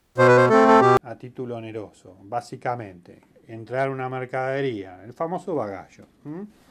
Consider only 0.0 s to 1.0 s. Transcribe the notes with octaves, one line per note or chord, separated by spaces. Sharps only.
B2 C5
B4
C5
A3 C4 A4
A4
B2 G4